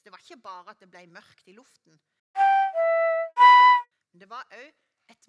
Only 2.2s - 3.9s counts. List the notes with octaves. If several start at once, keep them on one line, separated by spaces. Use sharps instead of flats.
G5
E5
B5